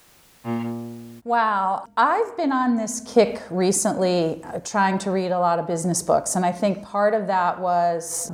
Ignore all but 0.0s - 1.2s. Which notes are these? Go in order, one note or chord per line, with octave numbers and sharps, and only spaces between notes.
A#2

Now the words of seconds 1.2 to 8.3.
Wow. I've been on this kick recently uh, trying to read a lot of business books. And I think part of that was